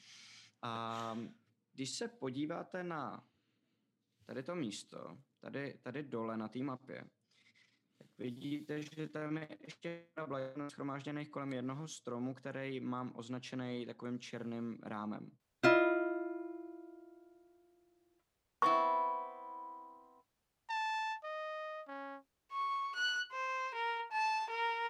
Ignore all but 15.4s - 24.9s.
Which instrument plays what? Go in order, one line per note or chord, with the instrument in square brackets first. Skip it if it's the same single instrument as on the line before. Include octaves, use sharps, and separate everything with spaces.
[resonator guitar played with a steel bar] E4 F4 D#5
[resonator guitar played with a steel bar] B3 C4 E4 [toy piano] C#6
[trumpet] A5
D#5
C#4
[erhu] C#6
F#6
C5
A#4
A5
A#4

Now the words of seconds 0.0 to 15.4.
A když se podíváte na tady to místo, tady, tady dole na té mapě, tak vidíte, že tam je ještě blajna schromážděných kolem jednoho stromu, který mám označený takovým černým rámem.